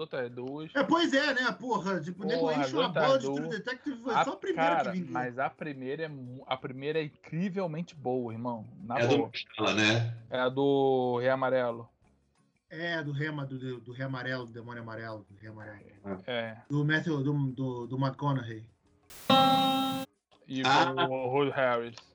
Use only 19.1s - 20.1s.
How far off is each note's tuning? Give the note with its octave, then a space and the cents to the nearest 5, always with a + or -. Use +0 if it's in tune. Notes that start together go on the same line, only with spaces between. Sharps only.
C4 +30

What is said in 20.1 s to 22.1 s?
E Ah. o Hood Harris.